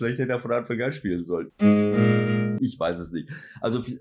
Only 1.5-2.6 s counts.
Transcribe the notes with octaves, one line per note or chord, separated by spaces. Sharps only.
G#2 G#3
A#2 G#3 A#4